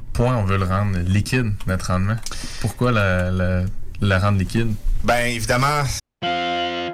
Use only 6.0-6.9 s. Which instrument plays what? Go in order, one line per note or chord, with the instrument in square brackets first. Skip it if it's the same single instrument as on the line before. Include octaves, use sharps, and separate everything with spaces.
[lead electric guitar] F3 C4 [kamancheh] F5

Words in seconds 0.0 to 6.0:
point on veut le rendre liquide, notre rendement? Pourquoi la, rendre liquide? Ben évidemment,